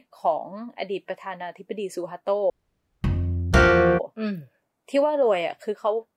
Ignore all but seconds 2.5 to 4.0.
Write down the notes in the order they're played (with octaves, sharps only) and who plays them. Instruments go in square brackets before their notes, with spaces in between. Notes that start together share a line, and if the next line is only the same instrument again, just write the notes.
[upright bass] F2
[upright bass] E2 E3 [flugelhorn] F3 [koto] A#3 F#4 G4